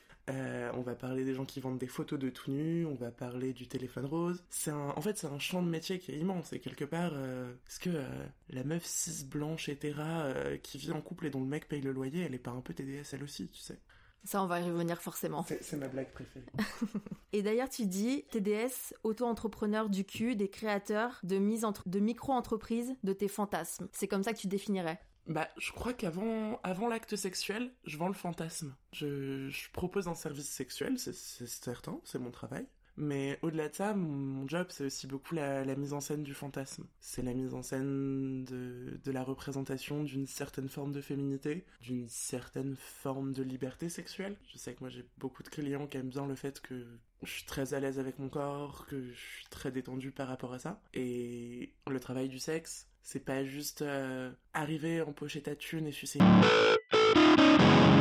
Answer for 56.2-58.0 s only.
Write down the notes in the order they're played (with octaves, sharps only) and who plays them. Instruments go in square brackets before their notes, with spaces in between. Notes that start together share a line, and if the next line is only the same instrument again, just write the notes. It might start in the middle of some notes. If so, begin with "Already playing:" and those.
Already playing: [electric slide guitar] A2 F#3
A4 B4
A4 B4
D#4 F4
C#4 D#4
F#2 C#3 E3 G#3 B3 C#4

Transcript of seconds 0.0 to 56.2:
Euh, on va parler des gens qui vendent des photos de tout nu, on va parler du téléphone rose. C'est un, en fait, c'est un champ de métier qui est immense. Et quelque part, euh, est-ce que euh, la meuf cis blanche hétéra euh, qui vit en couple et dont le mec paye le loyer, elle est pas un peu TDS elle aussi, tu sais ça, on va y revenir forcément. C'est ma blague préférée. et d'ailleurs, tu dis TDS, auto-entrepreneur du cul, des créateurs de, mise entre... de micro-entreprises de tes fantasmes. C'est comme ça que tu définirais bah, je crois qu'avant avant l'acte sexuel, je vends le fantasme. Je, propose un service sexuel, c'est certain, c'est mon travail. Mais au-delà de ça, mon job, c'est aussi beaucoup la, mise en scène du fantasme. C'est la mise en scène de, la représentation d'une certaine forme de féminité, d'une certaine forme de liberté sexuelle. Je sais que moi, j'ai beaucoup de clients qui aiment bien le fait que je suis très à l'aise avec mon corps, que je suis très détendu par rapport à ça. Et le travail du sexe, c'est pas juste euh, arriver, empocher ta thune et sucer